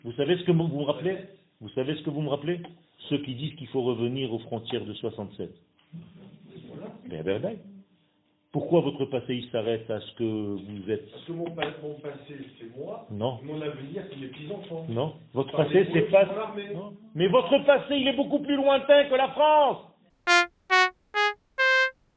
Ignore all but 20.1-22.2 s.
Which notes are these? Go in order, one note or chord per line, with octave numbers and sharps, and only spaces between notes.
F4
F#4
G#4
C5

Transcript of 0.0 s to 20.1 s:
Vous savez ce que vous me rappelez? Vous savez ce que vous me rappelez? Ceux qui disent qu'il faut revenir aux frontières de 67. Ben, ben, ben. Pourquoi votre passé il s'arrête à ce que vous êtes? Parce que mon, pa- mon passé, c'est moi. Non. Mon avenir, c'est mes petits-enfants. Non, votre Par passé c'est pas. Non. Mais votre passé il est beaucoup plus lointain que la France.